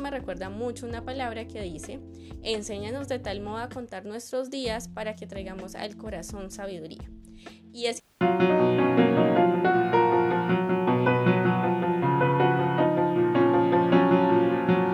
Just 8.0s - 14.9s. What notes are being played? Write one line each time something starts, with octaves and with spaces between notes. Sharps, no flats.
F#3 F4
F#3
D#4
B2
B2 C#4
F#3 A#3
F#3 D#4
F3 F4
F3
F#4
A#2
A#2 A#4
F3
F3
F#3
F#3
B2
B2 B4
F#3
F#3
F3
F3
C#3
C#3 B4
F3 F#4
F3
F3 D#4
F3
A#2
A#2 C#4
F3
F3
F#3 C#4
F#3
A#2
A#2
F#3